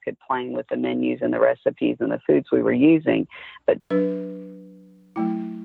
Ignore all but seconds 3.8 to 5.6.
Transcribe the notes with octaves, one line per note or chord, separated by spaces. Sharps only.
F#3 D4 B4
F#3 A3 E4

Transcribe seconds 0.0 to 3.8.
could plan with the menus and the recipes and the foods we were using, but